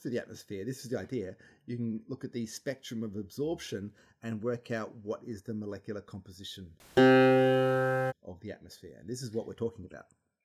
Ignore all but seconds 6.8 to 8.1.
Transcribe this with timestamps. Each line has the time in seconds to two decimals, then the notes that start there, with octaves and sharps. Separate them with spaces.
6.97 C3